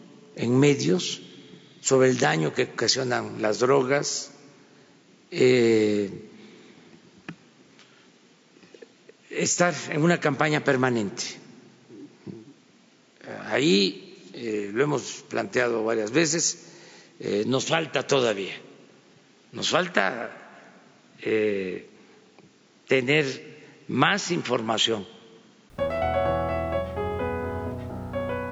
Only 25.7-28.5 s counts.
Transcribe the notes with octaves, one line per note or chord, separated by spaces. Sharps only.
E2 C#5
E5
E1 F#5
C#5
E3 C#5
E1 E5
F#3 C#5
F#2 G#4
B3 B4
F#2
B2
B1
B3 C#5
B4